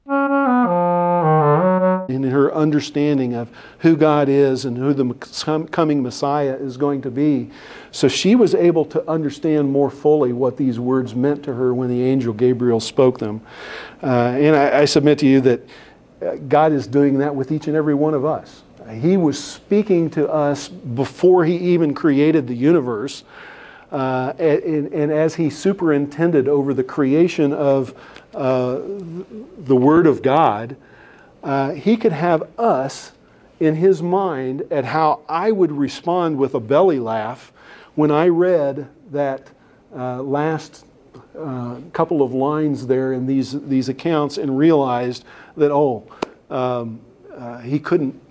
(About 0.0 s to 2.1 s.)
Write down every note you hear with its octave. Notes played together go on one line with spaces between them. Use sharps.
C#4
C#4
B3
F3
D#3
D3
F#3
F#3